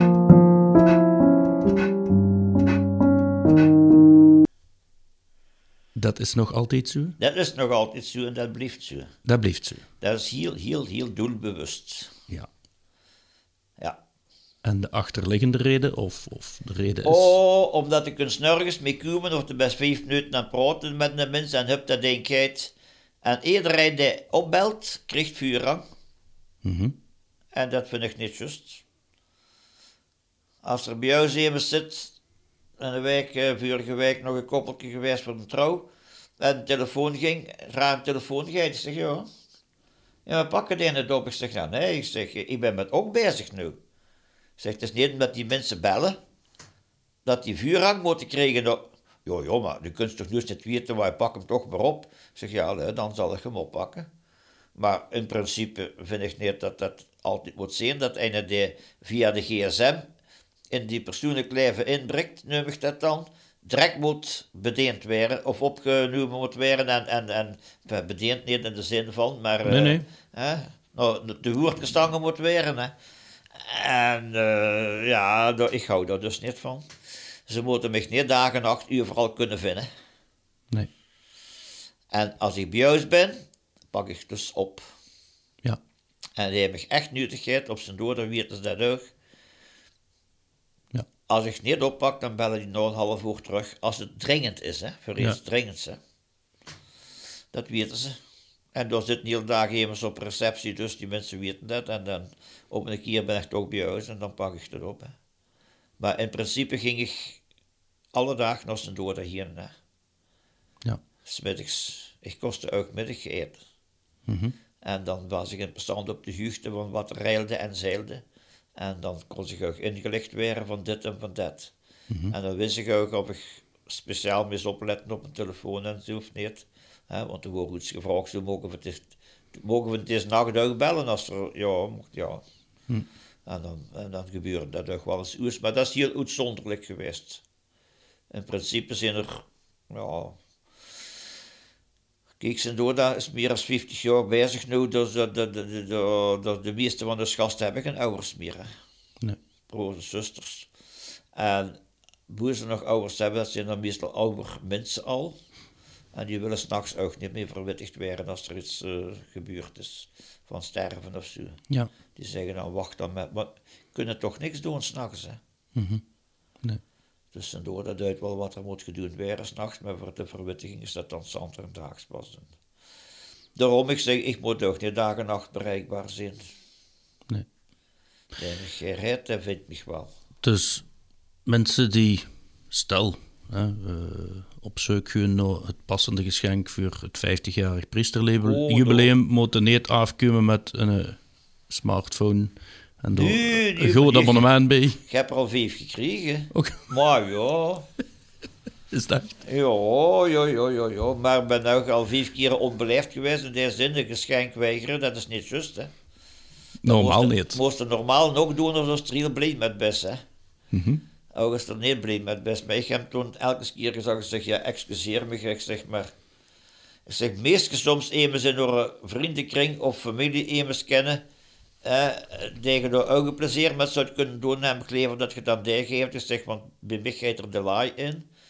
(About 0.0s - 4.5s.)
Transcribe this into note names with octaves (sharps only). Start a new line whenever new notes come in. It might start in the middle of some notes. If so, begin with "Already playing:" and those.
Already playing: F3 A#3
F3
E4
C#4
G3
G2
C#4
C#4
D#3
D#3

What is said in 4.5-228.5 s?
Dat is nog altijd zo? Dat is nog altijd zo en dat blijft zo. Dat blijft zo. Dat is heel, heel, heel doelbewust. En de achterliggende reden, of, of de reden is... Oh, omdat ik eens nergens mee komen of de best vijf minuten aan praten met de mensen en heb dat denkheid. En iedereen die opbelt, krijgt vuurrang. Mhm. En dat vind ik niet juist. Als er bij jou zeven zit, en een week, eh, vorige week nog een koppeltje geweest voor een trouw, en de telefoon ging, raar telefoon ging, ik zeg ja. Ja, we pakken die het op. Ik zeg, ja, nee, ik zeg, ik ben met ook bezig nu. Ik zeg, het is niet omdat die mensen bellen, dat die vuurrang moeten krijgen. Nou, ja, ja, maar je kunt toch nu niet weten, maar pak hem toch maar op. Ik zeg, ja, dan zal ik hem oppakken. Maar in principe vind ik niet dat dat altijd moet zijn, dat een die via de gsm in die persoonlijk leven inbrengt, noem ik dat dan, direct moet bediend worden, of opgenomen moet worden, en, en, en enfin, bediend niet in de zin van, maar Nee, eh, nee. Hè, nou, de- de hoert gestangen moet worden. Hè. En eh, ja, ik hou daar dus niet van. Ze moeten mij niet dagen en nacht overal kunnen vinden. Nee. En als ik bij ben, pak ik dus op. Ja. En die ik echt nuttigheid op zijn dood, dan weten ze dat ook. Ja. Als ik niet oppak, dan bellen die nog een half uur terug. Als het dringend is, hè. Voor Ja. iets dringends, hè. Dat weten ze. En daar zitten heel dagen immers op receptie, dus die mensen weten dat. En dan op een keer ben ik toch bij huis en dan pak ik het op, hè. Maar in principe ging ik alle dagen naar zijn dood hè. Ja. Smiddags. Ik kostte ook middageten. Mhm. En dan was ik in bestand op de hoogte van wat reilde en zeilde. En dan kon ik ook ingelicht worden van dit en van dat. En dan wist ik ook of ik speciaal moest opletten op mijn telefoon en zo of niet. Hè, want er wordt iets gevraagd, mogen we het, is- mogen we het deze nacht bellen als er, ja, mocht, ja. En, dan, en dan gebeurde dat ook wel eens. Maar dat is heel uitzonderlijk geweest. In principe zijn er, ja, Kijk, Sendoda is meer dan 50 jaar bezig nu, dus de, de, de, de, de, de meeste van de gasten hebben geen ouders meer. Hè. Nee. Broers en zusters. En hoe ze nog ouders hebben, dat zijn dan meestal ouder mensen al. En die willen s'nachts ook niet meer verwittigd worden als er iets eh, gebeurd is. Van sterven of zo. Ja. Die zeggen dan, wacht dan met... Maar kunnen toch niks doen s'nachts, hè. Mhm. Nee. Dus en door dat uit wel wat er moet gedaan worden s'nachts, maar voor de verwittiging is dat dan zand en daags pas. Daarom, ik zeg, ik moet ook niet dag en nacht bereikbaar zijn. Nee. Gered, dat vindt mij wel. Dus mensen die, stel, hè, op zoek naar het passende geschenk voor het 50-jarig priesterlabel Oh, jubileum, moeten niet afkomen met een eh, smartphone en door Nee, een groot abonnement bij. Ik heb er al vijf gekregen. Ook, Maar ja, is dat? ja, ja, ja, ja, ja. Maar ik ben nou al vijf keer onbeleefd geweest in deze zin, een geschenk weigeren, dat is niet juist, hè. Normaal niet. Moest er normaal nog doen als heel blij met best, hè. Mhm. Ook er niet blij met. Maar ik heb toen elke keer gezegd, ik zeg, ja, excuseer me, ik zeg maar... Ik zeg, meestal soms eens in een vriendenkring of familie eens kennen, eh, die je door ook plezier met zou kunnen doen, heb ik liever dat je dat die geeft. Ik zeg, want bij mij gaat er de laai in.